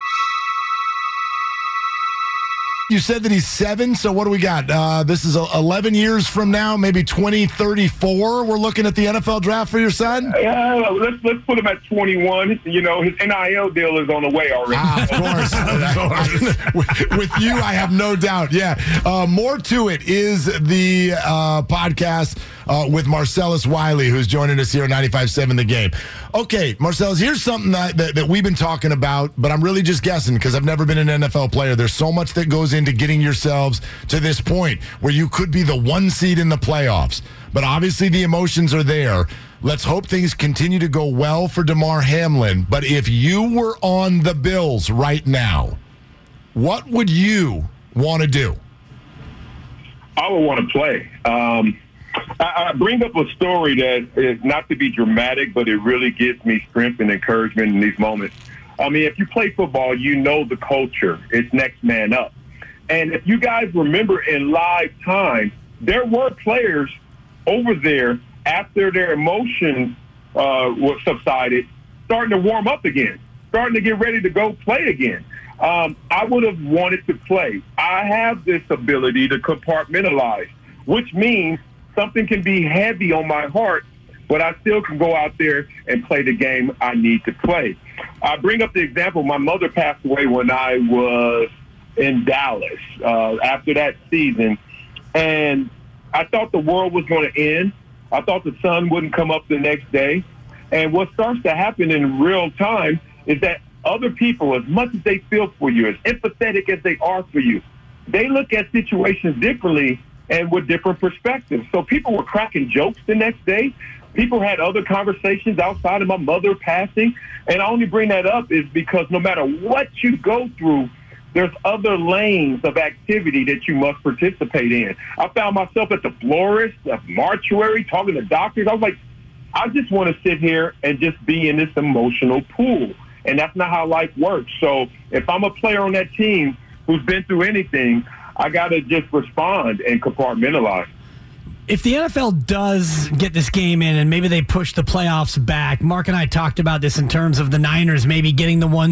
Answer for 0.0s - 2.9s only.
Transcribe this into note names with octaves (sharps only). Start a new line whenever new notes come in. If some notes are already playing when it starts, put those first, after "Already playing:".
C#6 D#6 E6 B6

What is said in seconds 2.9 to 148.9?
You said that he's seven. So what do we got? Uh, this is 11 years from now, maybe 2034. We're looking at the NFL draft for your son. Yeah, uh, let's let's put him at 21. You know, his NIL deal is on the way already. Ah, of course, of course. with, you, I have no doubt. Yeah, uh, more to it is the uh, podcast uh, with Marcellus Wiley, who's joining us here at 95.7 The Game. Okay, Marcellus, here's something that, that, that we've been talking about, but I'm really just guessing because I've never been an NFL player. There's so much that goes into getting yourselves to this point where you could be the one seed in the playoffs. But obviously, the emotions are there. Let's hope things continue to go well for Damar Hamlin. But if you were on the Bills right now, what would you want to do? I would want to play. Um, I, I bring up a story that is not to be dramatic, but it really gives me strength and encouragement in these moments. I mean, if you play football, you know the culture. It's next man up. And if you guys remember in live time, there were players over there after their emotions uh, subsided, starting to warm up again, starting to get ready to go play again. Um, I would have wanted to play. I have this ability to compartmentalize, which means something can be heavy on my heart, but I still can go out there and play the game I need to play. I bring up the example. My mother passed away when I was in Dallas uh, after that season, and I thought the world was going to end. I thought the sun wouldn't come up the next day. And what starts to happen in real time is that other people, as much as they feel for you, as empathetic as they are for you, they look at situations differently and with different perspectives. So people were cracking jokes the next day. People had other conversations outside of my mother passing. And I only bring that up is because no matter what you go through, there's other lanes of activity that you must participate in. I found myself at the florist, the mortuary, talking to doctors. I was like, I just want to sit here and just be in this emotional pool. And that's not how life works. So if I'm a player on that team who's been through anything, I got to just respond and compartmentalize. If the NFL does get this game in and maybe they push the playoffs back, Mark and I talked about this in terms of the Niners maybe getting the one